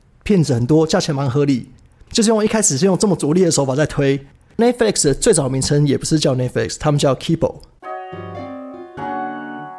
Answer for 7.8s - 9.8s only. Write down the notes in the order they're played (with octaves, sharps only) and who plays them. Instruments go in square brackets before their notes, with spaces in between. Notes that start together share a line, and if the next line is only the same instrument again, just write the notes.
[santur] F#4 C#5 D#5
[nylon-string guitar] G2 F3 G3
C4 D5 F5
F4
[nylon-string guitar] D3 A#3 G#4 [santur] F#3 C#4 F#5